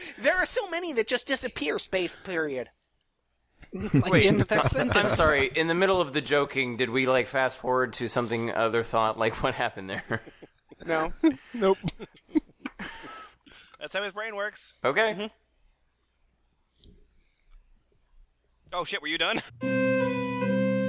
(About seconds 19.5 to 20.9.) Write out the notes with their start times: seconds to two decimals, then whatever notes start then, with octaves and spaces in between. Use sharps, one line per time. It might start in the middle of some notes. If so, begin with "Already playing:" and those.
Already playing: E2
19.62 B2 G3 C4 C5
20.01 E2 B4
20.40 B2 G3 C4 C5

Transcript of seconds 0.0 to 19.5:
There are so many that just disappear, space period. like the end of that sentence. I'm sorry. In the middle of the joking, did we like fast forward to something other thought? Like what happened there? No. nope. That's how his brain works. Okay. Mm-hmm. Oh shit, were you done?